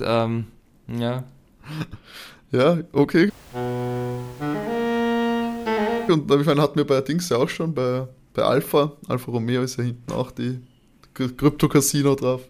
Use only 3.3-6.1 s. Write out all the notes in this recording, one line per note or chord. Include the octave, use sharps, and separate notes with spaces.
B2
D3
G#3
A#3
A3
G#3
A#3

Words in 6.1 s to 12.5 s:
Und ich meine, hatten wir bei Dings ja auch schon, bei, bei Alpha. Alpha Romeo ist ja hinten auch die Krypto-Casino drauf.